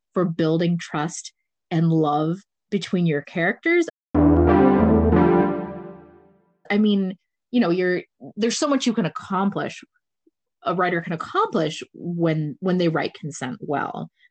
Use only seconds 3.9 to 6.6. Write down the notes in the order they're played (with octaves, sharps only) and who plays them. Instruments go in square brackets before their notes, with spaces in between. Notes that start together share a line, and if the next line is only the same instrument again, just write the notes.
[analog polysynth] E2 [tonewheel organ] D4
[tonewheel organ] F4
[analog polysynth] D3 G3
[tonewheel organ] C4
[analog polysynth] E2 [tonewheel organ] A3
[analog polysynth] D3 G3 [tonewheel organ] F3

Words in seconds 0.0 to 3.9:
for building trust and love between your characters.